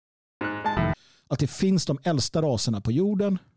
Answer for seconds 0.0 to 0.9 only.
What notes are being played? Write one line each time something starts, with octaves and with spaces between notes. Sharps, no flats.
G#2 F#6
G#3 A5
F1 A2 D#3 A3